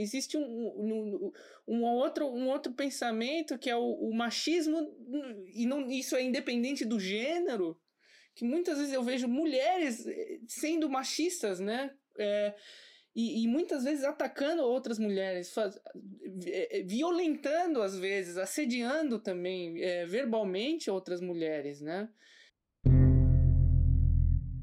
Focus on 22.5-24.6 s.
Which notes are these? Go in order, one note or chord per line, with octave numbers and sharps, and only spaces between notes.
E1 C3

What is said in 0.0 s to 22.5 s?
Existe um, um, um, outro, um outro pensamento que é o, o machismo, e não, isso é independente do gênero, que muitas vezes eu vejo mulheres eh, sendo machistas, né? É, e, e, muitas vezes atacando outras mulheres, faz, eh, violentando às vezes, assediando também é, verbalmente outras mulheres, né?